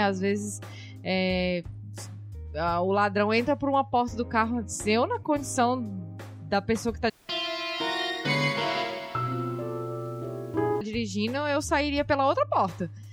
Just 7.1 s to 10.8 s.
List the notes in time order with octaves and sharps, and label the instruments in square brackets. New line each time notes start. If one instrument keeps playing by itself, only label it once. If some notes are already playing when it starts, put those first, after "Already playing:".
[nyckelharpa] E4 [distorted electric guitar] F4 [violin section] E5
[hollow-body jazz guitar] E4 A#4 [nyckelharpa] F#4 [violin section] A#6
[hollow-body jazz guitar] D3 G#3 B3 [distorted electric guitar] B4 B5 [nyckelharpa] C#5 [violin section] C7 C#7
[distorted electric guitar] A2 F#4 [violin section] E4 F5 [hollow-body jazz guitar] A#4
[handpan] B2 [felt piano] E6
[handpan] C4 F4
A4 D5
E4 G4 C#5
[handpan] A#2 D4 [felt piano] E4 G#4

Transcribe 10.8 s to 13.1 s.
dirigindo, eu sairia pela outra porta.